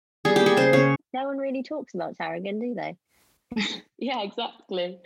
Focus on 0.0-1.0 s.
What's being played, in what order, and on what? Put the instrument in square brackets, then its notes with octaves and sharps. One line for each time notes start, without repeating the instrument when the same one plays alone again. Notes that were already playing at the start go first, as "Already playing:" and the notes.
[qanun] G3 G#4
A#3 G4
G#4
C#3 C5
C#3 C#5